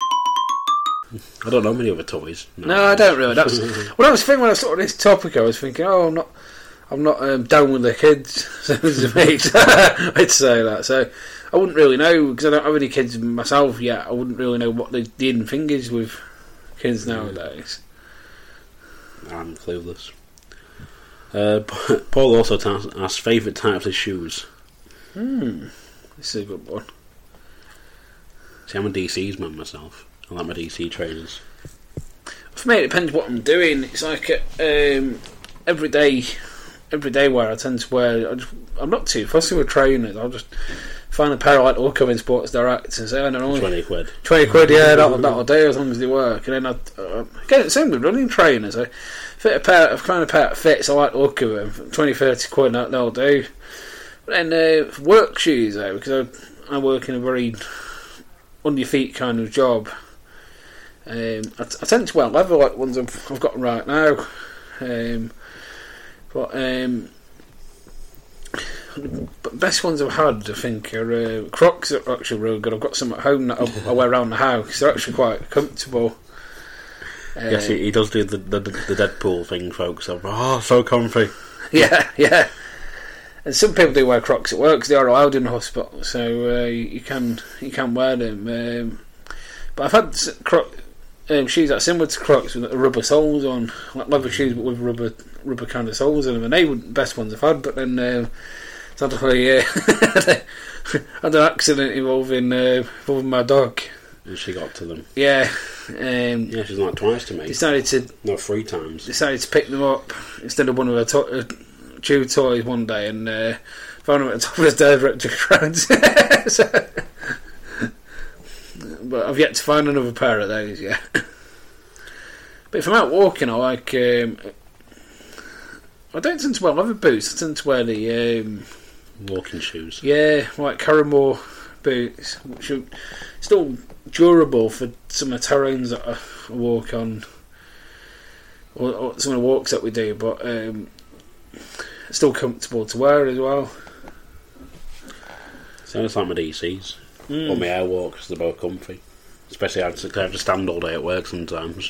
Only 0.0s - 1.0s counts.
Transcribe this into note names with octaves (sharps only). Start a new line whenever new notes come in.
C6
B5
B5
C6
C#6
D6
D#6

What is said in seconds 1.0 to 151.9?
I don't know many other toys. No, I don't really. That's well. That was the thing when I saw this topic. I was thinking, oh, I'm not, I'm not um, down with the kids. So to me, I'd say that. So I wouldn't really know because I don't have any kids myself yet. I wouldn't really know what the, the hidden thing is with kids nowadays. I'm clueless. Uh, Paul also asked favourite types of shoes. Hmm, this is a good one. See, I'm a DC's man myself. I like my DC trainers. For me, it depends what I'm doing. It's like um, every day, every day where I tend to wear. I just, I'm not too fussy with trainers. I'll just find a pair I like look in Sports Direct and say, I don't know, 20 quid. 20 quid, yeah, that'll, that'll do as long as they work. And then I, uh, again, it's same with running trainers. I fit a pair of kind of pair that fits, I like the look of them. 20, 30 quid, that, that'll do. But then uh, work shoes, though, because I, I work in a very on your feet kind of job. Um, I, t- I tend to wear leather like ones I've, I've got right now. Um, But um, the best ones I've had, I think, are uh, Crocs are actually really good. I've got some at home that I, I wear around the house. They're actually quite comfortable. Uh, Yes, he, he does do the, the the Deadpool thing, folks. Oh, so comfy. Yeah, yeah. And some people do wear Crocs at work 'cause they are allowed in the hospital, so uh, you can you can wear them. Um, but I've had Croc um, shoes that are similar to Crocs with rubber soles on, like leather shoes but with rubber rubber kind of soles in them, and they were the best ones I've had. But then um, sadly, uh, I had an accident involving uh, involving my dog. And she got to them. Yeah, um, Yeah, she's like twice to me. decided to No, three times. decided to pick them up instead of one of her to- uh, chew toys one day and uh, found them at the top of wrecked to crowds. so, but I've yet to find another pair of those yet. but if I'm out walking, I like. Um, I don't tend to wear leather boots. I tend to wear the um, Walking shoes. yeah, like Karrimor boots, which are still durable for some of the terrains that I walk on, or, or some of the walks that we do, but um, still comfortable to wear as well. So it's like my DCs. Or my airwalks, they're both comfy. Especially I have, to, I have to stand all day at work sometimes.